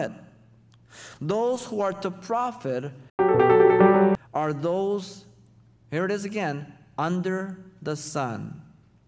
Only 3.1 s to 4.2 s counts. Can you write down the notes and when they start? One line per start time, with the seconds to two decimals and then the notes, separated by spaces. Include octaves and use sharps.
3.19 F#3 G4
3.29 A4
3.34 B2
3.39 G4
3.49 F#3 A4
3.60 F#3 G4
3.70 A4
3.79 F#3 G3 G4
3.94 F#3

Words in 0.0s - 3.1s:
it. Those who are to profit